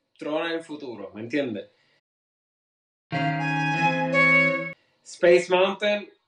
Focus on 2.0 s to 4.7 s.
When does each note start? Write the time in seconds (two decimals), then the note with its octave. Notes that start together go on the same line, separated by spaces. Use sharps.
3.12 D#3 C#4 F5
3.39 G#5
3.74 E3 C4
4.12 C#5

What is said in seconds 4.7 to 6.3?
Space Mountain,